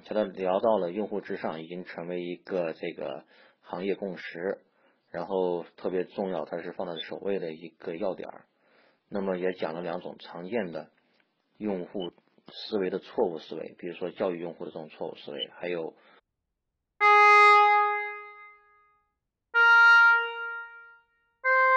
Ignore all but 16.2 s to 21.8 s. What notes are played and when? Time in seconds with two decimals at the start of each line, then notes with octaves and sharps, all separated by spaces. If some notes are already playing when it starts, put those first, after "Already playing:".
17.02 G#4
19.55 A#4
21.45 C5